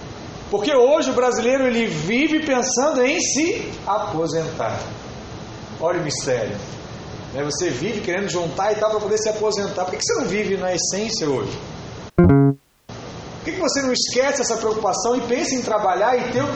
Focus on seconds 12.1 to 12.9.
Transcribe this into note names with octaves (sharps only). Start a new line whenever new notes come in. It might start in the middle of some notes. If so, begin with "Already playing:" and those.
F3
F#2
C#3